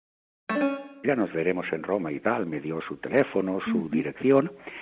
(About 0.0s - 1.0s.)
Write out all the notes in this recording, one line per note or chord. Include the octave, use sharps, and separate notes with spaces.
A3
D4
C#4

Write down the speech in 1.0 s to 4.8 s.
ya nos veremos en Roma y tal. Me dio su teléfono, su dirección